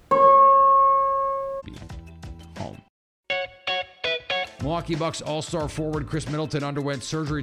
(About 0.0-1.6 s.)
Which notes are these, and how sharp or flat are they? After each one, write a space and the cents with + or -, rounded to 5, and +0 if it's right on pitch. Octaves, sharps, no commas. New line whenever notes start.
C#5 -30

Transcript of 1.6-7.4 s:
be home. Milwaukee Bucks All Star forward Khris Middleton underwent surgery